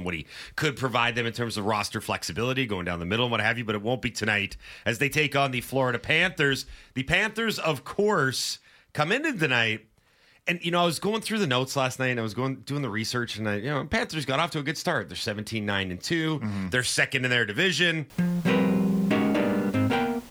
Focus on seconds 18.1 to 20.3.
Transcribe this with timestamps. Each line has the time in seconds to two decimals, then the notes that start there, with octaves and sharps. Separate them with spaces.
18.18 F3
18.45 F3 G3 C4 G4 A#4 B4
19.11 G#3 C#4 D#4 F#4 G4 A#4
19.34 G3 G#3 A#3 B3 D4 D#4
19.74 G#2 C4
19.90 A#3 B3 A#4 E5 G5